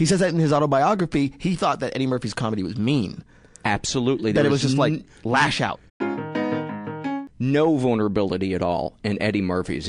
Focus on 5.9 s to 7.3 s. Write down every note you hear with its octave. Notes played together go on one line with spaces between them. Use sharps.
G#2 C#4 F4
D#3
G#2 B3 D#4
D#3
G#2
D#3
C#4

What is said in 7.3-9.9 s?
no vulnerability at all in Eddie Murphy's.